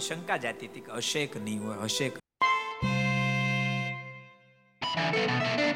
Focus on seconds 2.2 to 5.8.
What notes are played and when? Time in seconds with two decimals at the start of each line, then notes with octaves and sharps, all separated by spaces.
2.42 A4 C6
2.82 C3 G3 F4 C5
4.82 E2 B5
4.97 D3 E3
5.13 B3 A4
5.28 B2
5.40 A#3 E5
5.58 D#2 D4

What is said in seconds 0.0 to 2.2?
શંકા જાતી હતી કે અશેક નહીં હોય અશેક